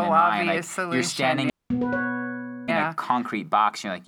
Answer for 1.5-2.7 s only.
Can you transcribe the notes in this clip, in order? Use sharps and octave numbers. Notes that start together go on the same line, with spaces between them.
B3
B4
C#5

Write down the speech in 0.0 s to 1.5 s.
in mind obvious like you're solution, standing